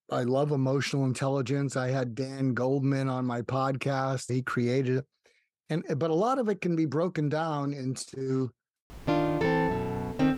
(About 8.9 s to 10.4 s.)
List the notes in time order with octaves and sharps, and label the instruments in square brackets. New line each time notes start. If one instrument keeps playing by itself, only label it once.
[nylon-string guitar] D#3 D4 F4
[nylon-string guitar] E3 C4 [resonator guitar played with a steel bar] A4
[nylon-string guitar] F#2 B2
[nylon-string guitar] D#3 [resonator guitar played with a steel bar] C4